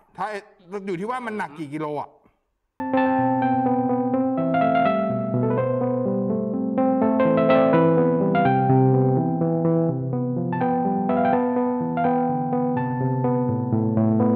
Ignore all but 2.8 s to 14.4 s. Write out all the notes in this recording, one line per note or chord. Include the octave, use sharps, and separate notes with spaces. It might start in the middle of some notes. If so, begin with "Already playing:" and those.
Already playing: C4 A5
C4 A5
G5
B2
B3 G5
B3
B3
C4
E3 E5
F5
A3 E5
F5
G3 E5
B2
B2
A4
B4
B3 C5
B3
G3
A3
C4
C4
A3 A4
C5
E3
E5
C4 E5
D5
E3 B4
B3
G3
F5
C3 G5
C3
B3
E3
E3
E3
C3
B3
F3
A5
B3 G5
G3
B3 E5
F5
G5
B3 A5
B3
E3
F5
B3 G5
D3
B3
C3 A5
C3
B3
A2
A2
A2
B3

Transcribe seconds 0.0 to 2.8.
ถ้าอยู่ที่ว่ามันหนักกี่กิโลอะ